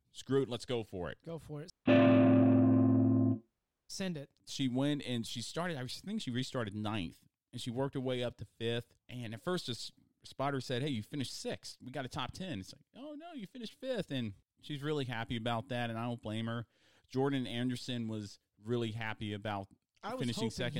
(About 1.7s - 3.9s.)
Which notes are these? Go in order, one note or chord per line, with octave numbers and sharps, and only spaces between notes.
A2 C4 F4 C#5 D5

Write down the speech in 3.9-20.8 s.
Send it. she went and she started. I think she restarted ninth, and she worked her way up to fifth. And at first, this spotter said, "Hey, you finished sixth. We got a top 10. It's like, "Oh no, you finished fifth. and she's really happy about that, and I don't blame her. Jordan Anderson was really happy about I was finishing second.